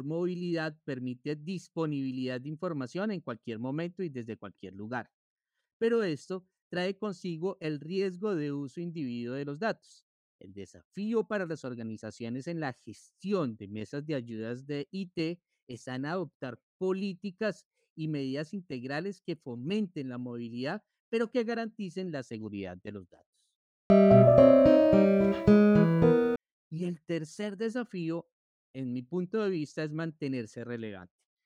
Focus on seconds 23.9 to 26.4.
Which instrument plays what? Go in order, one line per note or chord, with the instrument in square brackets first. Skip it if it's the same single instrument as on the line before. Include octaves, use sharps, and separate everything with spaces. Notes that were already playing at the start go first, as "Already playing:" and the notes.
Already playing: [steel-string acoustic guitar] G3 [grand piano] D#5 E5
[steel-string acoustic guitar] B2 [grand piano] E5
[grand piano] D5
[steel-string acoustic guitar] C4 [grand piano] C#5
[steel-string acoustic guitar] D#4
G3
E4
G#3
E3
[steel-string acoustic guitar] B3 [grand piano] A#4